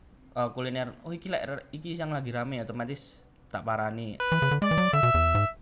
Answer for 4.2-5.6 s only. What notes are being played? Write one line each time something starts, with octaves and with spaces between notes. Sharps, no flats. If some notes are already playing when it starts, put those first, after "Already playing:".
Already playing: B4
E3
C#3
D3
G#3 D5
E3
F#3
D3 E5
B2
E2
G#2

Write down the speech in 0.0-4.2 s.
uh, kuliner oh iki lek iki yang lagi rame otomatis tak parani.